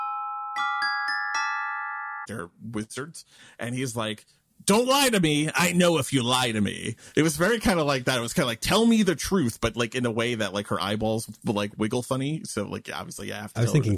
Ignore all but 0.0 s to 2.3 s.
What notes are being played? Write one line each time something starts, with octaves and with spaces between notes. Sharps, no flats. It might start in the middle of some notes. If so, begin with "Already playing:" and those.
Already playing: G#5 C6 E6
G#5 D6 F6 B6
G#6
A6
A5 D6 F6 B6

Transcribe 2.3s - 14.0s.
they're wizards. And he's like, don't lie to me. I know if you lie to me. It was very kind of like that. It was kind of like, tell me the truth, but like in a way that like her eyeballs like wiggle funny. So like, obviously, I have to I was thinking.